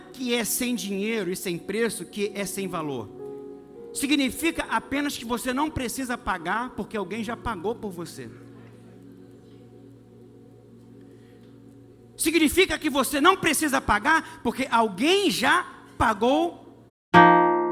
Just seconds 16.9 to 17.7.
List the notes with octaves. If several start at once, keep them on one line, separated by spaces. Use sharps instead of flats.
F3 A#3 D#4